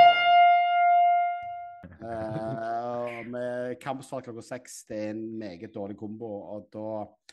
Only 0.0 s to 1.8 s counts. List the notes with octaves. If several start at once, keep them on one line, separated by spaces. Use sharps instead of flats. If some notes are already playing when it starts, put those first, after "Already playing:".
Already playing: F5